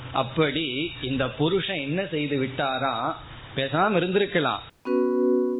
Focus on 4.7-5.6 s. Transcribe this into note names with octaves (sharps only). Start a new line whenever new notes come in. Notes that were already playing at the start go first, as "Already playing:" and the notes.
B3 C#4 F#4 B4